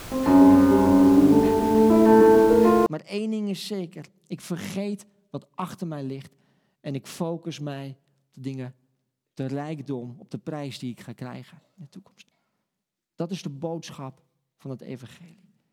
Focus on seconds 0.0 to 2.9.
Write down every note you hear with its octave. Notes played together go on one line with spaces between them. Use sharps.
C4
F#2
G3
C4
G3
F#2
F#2
D3
A3
A3
A3
A3
E4
A3
A3
A3
A#4
F4